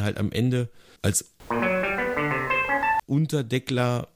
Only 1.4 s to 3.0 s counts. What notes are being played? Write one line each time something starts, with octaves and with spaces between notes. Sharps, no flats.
A#2
F#3
G3
B3
D3
C3
C5
C#4
A5